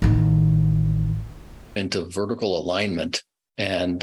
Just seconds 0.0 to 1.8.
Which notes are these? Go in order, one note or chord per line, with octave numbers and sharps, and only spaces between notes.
A1 D#3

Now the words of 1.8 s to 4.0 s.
into vertical alignment, and